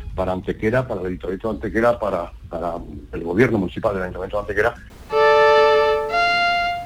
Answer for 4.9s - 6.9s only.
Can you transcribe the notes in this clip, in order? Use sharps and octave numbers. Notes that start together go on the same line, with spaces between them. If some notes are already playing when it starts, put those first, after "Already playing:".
A4 D5
F5